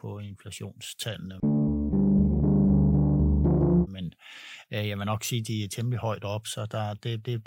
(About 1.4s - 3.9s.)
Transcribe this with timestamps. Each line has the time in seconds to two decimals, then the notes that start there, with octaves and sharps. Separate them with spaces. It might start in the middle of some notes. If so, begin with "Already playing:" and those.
1.43 D3 A3
1.68 D2
1.93 D3 G3
2.18 D2
2.31 F3
2.43 D3 G3
2.69 D2
2.94 D3
3.19 D2
3.44 D3 F3
3.61 F3